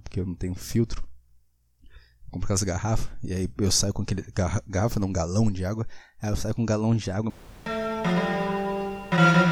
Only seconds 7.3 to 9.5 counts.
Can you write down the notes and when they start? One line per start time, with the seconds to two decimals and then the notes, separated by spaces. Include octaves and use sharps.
7.66 A3
8.04 F3
8.17 G3
9.12 F3
9.18 E3
9.34 F3